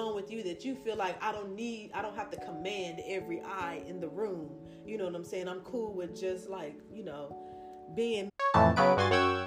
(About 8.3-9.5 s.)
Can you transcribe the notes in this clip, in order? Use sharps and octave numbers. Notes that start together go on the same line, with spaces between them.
C#5
F2 A2 E3 A3 A5
C#3 F#3 B3 B4 D7
G2 F#4 G#5 C6 A6
F#2 C#5 F#5 G5 E6 G#6